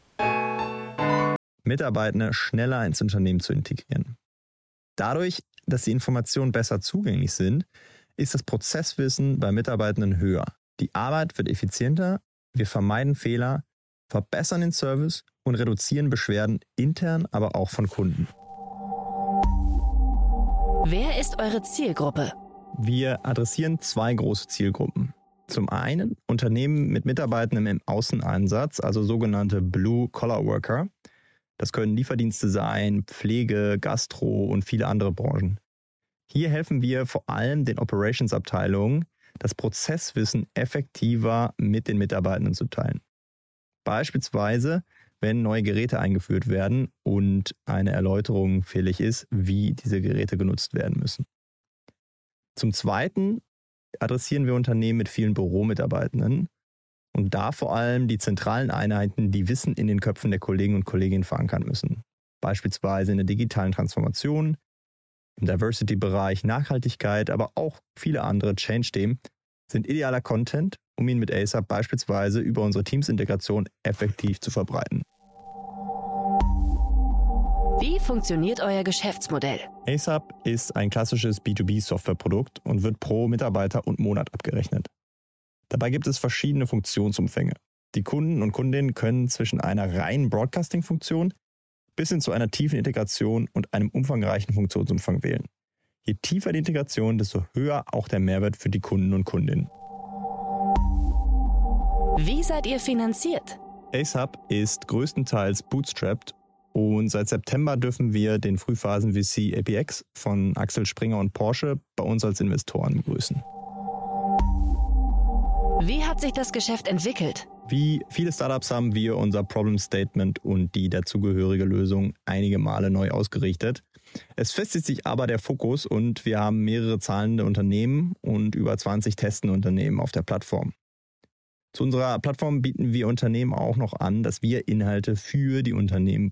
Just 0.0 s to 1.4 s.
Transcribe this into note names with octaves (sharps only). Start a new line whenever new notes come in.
B2 A3 G#5
A5
D3 G#3 B3 A5
B5
C#6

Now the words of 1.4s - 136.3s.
Mitarbeitende schneller ins Unternehmen zu integrieren. Dadurch, dass die Informationen besser zugänglich sind, ist das Prozesswissen bei Mitarbeitenden höher. Die Arbeit wird effizienter, wir vermeiden Fehler, verbessern den Service und reduzieren Beschwerden intern, aber auch von Kunden. Wer ist eure Zielgruppe? Wir adressieren zwei große Zielgruppen. Zum einen Unternehmen mit Mitarbeitenden im Außeneinsatz, also sogenannte Blue-Collar-Worker. Das können Lieferdienste sein, Pflege, Gastro und viele andere Branchen. Hier helfen wir vor allem den Operations-Abteilungen, das Prozesswissen effektiver mit den Mitarbeitenden zu teilen. Beispielsweise, wenn neue Geräte eingeführt werden und eine Erläuterung fällig ist, wie diese Geräte genutzt werden müssen. Zum Zweiten adressieren wir Unternehmen mit vielen Büromitarbeitenden und da vor allem die zentralen Einheiten, die Wissen in den Köpfen der Kollegen und Kolleginnen verankern müssen. Beispielsweise in der digitalen Transformation, im Diversity-Bereich, Nachhaltigkeit, aber auch viele andere Change-Themen sind idealer Content, um ihn mit ASAP beispielsweise über unsere Teams-Integration effektiv zu verbreiten. Wie funktioniert euer Geschäftsmodell? ASAP ist ein klassisches B2B-Softwareprodukt und wird pro Mitarbeiter und Monat abgerechnet. Dabei gibt es verschiedene Funktionsumfänge. Die Kunden und Kundinnen können zwischen einer reinen Broadcasting-Funktion bis hin zu einer tiefen Integration und einem umfangreichen Funktionsumfang wählen. Je tiefer die Integration, desto höher auch der Mehrwert für die Kunden und Kundinnen. Wie seid ihr finanziert? ASAP ist größtenteils bootstrapped und seit September dürfen wir den Frühphasen-VC APX von Axel Springer und Porsche bei uns als Investoren begrüßen. Wie hat sich das Geschäft entwickelt? Wie viele Startups haben wir unser Problem Statement und die dazugehörige Lösung einige Male neu ausgerichtet. Es festigt sich aber der Fokus und wir haben mehrere zahlende Unternehmen und über 20 testende Unternehmen auf der Plattform. Zu unserer Plattform bieten wir Unternehmen auch noch an, dass wir Inhalte für die Unternehmen